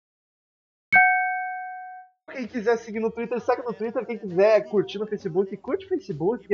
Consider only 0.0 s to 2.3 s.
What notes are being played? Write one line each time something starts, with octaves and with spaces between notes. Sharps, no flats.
F#5 G6 C#7